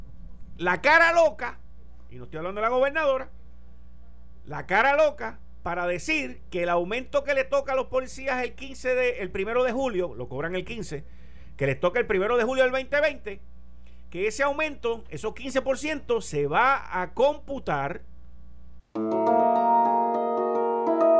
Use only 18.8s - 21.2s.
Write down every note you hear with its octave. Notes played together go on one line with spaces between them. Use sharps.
A2
F#3
A#3
D#5
A#5
G#4
D#5
F#4
A#4
E4
D#5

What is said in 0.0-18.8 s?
la cara loca, y no estoy hablando de la gobernadora, la cara loca para decir que el aumento que le toca a los policías el 15 de, el primero de julio, lo cobran el 15, que les toca el primero de julio del 2020, que ese aumento, esos 15%, se va a computar